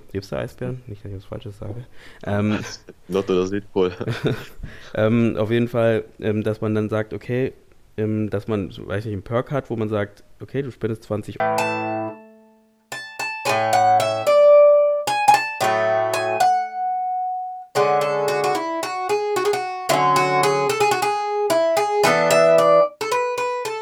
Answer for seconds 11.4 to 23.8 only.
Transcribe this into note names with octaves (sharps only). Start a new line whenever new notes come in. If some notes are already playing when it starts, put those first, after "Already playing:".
Already playing: A2 E3
A5
A5
A5
A2 G#3 C#4 G#5
F#5
E5
D5
G#5
G#5
A5
A2 F#3 A3
G#5
F#5
D3 G#3 C#4 F#5
A4
F#4
F#4
E4
F#4
G#4
F#4
G#4
F#4
D3 F#3 C#4 E4
F#4
G#4
A4
G#4
F#4
G#4
E4
G#4
E3 B3 D4 A4
E5
D5
A4
B4
B4
A4